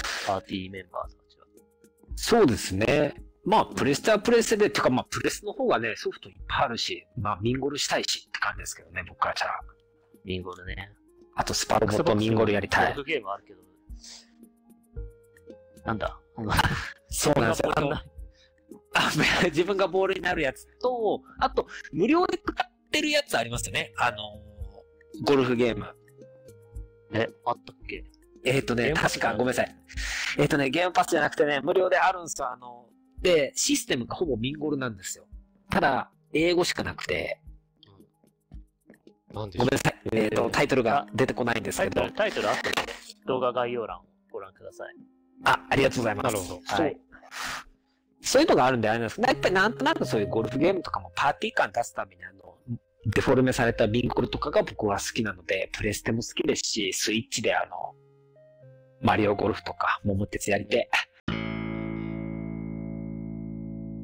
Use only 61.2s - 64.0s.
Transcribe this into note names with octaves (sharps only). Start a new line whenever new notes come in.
A1 A2